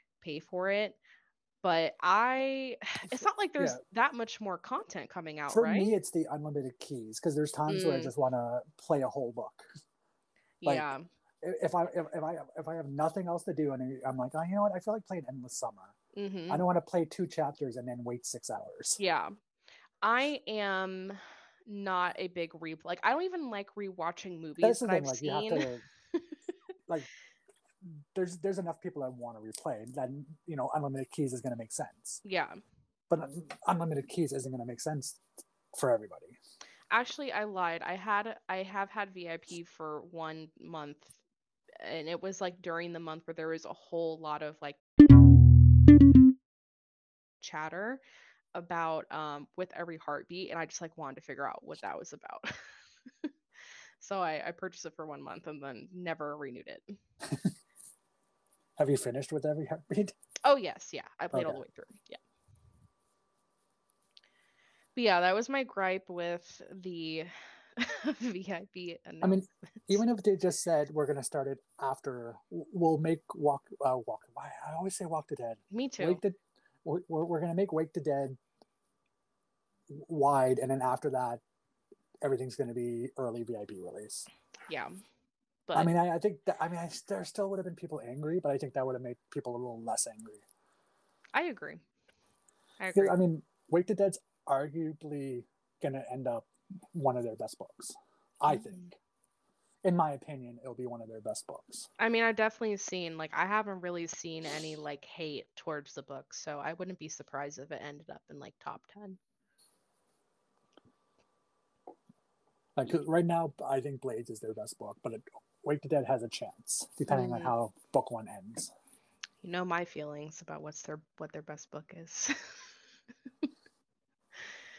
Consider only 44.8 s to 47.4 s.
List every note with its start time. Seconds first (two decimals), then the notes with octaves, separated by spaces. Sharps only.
44.99 D4
45.09 E2 B2 C#4
45.88 D4
46.01 C#4
46.15 C4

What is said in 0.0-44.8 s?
pay for it. But I it's not like there's Yeah. that much more content coming out, for right? me, it's the unlimited keys because there's times where I Mm. just want to play a whole book. like, yeah. If I if, if I if I have nothing else to do and I'm like, oh, you know what, I feel like playing Endless Summer. Mhm. I don't want to play two chapters and then wait six hours. Yeah. I am not a big re like I don't even like rewatching movies That's the that thing. I've Like you seen. have to like. There's there's enough people that want to replay. Then you know, unlimited keys is going to make sense. Yeah. But unlimited keys isn't going to make sense for everybody. Actually, I lied. I had I have had VIP for one month and it was like during the month where there was a whole lot of like